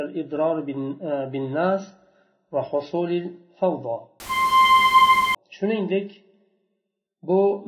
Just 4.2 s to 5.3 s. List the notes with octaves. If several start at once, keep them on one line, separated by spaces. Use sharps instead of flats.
C6